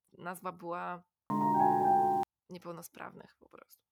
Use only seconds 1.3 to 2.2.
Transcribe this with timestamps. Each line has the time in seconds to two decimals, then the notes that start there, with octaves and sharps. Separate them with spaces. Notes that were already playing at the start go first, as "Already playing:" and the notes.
Already playing: D3 G#3 A#5 C6
1.41 A#5
1.54 G5
1.60 G#5
1.80 G#5
1.84 G5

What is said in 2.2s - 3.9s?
niepełnosprawnych po prostu.